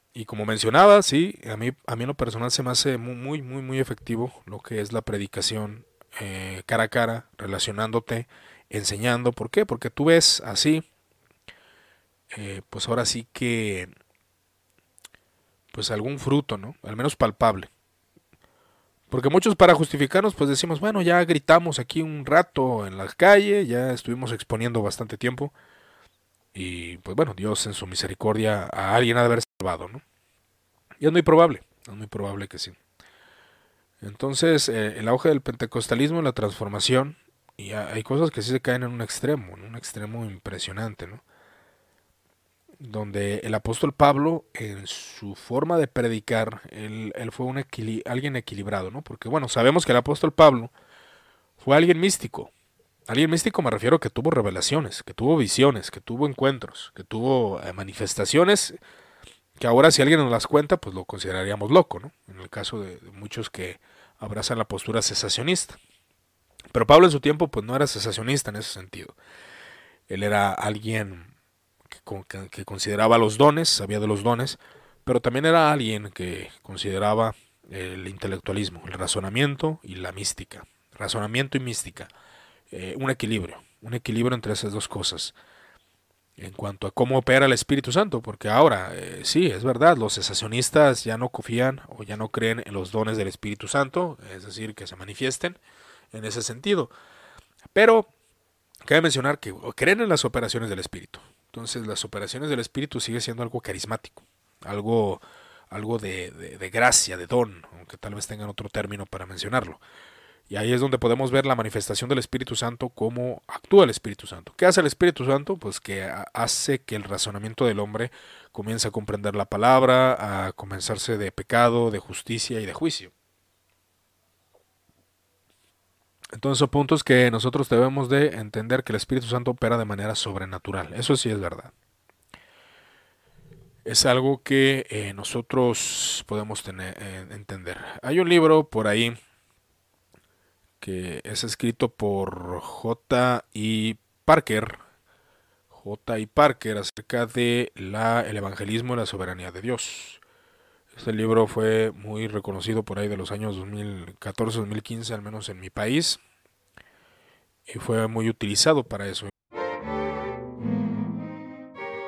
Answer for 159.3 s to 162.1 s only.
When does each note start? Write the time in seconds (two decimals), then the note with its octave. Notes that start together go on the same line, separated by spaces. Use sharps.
159.53 D4 F4 A4 A#4 C5
159.84 D2 D3 G4 A4 B4 C#5
160.25 B2
160.58 A2 E3 G#3 A#3 B3
161.12 C4 D#4
161.77 G4 A#4 C#5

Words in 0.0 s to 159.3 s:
y como mencionaba, sí, a mí, a mí en lo personal se me hace muy, muy, muy efectivo lo que es la predicación eh, cara a cara, relacionándote, enseñando. ¿Por qué? Porque tú ves así, pues ahora sí que, pues algún fruto, ¿no? Al menos palpable. Porque muchos para justificarnos pues decimos, bueno, ya gritamos aquí un rato en la calle, ya estuvimos exponiendo bastante tiempo y pues bueno, Dios en su misericordia a alguien ha de haber salvado, ¿no? Y es muy probable, es muy probable que sí. Entonces, eh, el auge del pentecostalismo, la transformación, y hay cosas que sí se caen en un extremo, en un extremo impresionante, ¿no? Donde el apóstol Pablo, en su forma de predicar, él, él fue un alguien equilibrado, ¿no? Porque bueno, sabemos que el apóstol Pablo fue alguien místico, Alguien místico me refiero que tuvo revelaciones, que tuvo visiones, que tuvo encuentros, que tuvo eh, manifestaciones, que ahora si alguien nos las cuenta, pues lo consideraríamos loco, ¿no? En el caso de, de muchos que abrazan la postura cesacionista. Pero Pablo en su tiempo, pues no era cesacionista en ese sentido. Él era alguien que, consideraba los dones, sabía de los dones, pero también era alguien que consideraba el intelectualismo, el razonamiento y la mística. Razonamiento y mística eh, un equilibrio, un equilibrio entre esas dos cosas. En cuanto a cómo opera el Espíritu Santo, porque ahora eh, sí, es verdad, los cesacionistas ya no confían o ya no creen en los dones del Espíritu Santo, es decir, que se manifiesten en ese sentido. Pero cabe mencionar que creen en las operaciones del Espíritu. Entonces las operaciones del Espíritu sigue siendo algo carismático, algo, algo de, de, de gracia, de don, aunque tal vez tengan otro término para mencionarlo. Y ahí es donde podemos ver la manifestación del Espíritu Santo, cómo actúa el Espíritu Santo. ¿Qué hace el Espíritu Santo? Pues que hace que el razonamiento del hombre comience a comprender la palabra, a comenzarse de pecado, de justicia y de juicio. Entonces son puntos que nosotros debemos de entender que el Espíritu Santo opera de manera sobrenatural. Eso sí es verdad. Es algo que eh, nosotros podemos tener, eh, entender. Hay un libro por ahí que es escrito por J. I. Parker, J. Parker, acerca de la, el evangelismo y la soberanía de Dios. Este libro fue muy reconocido por ahí de los años 2014-2015, al menos en mi país, y fue muy utilizado para eso.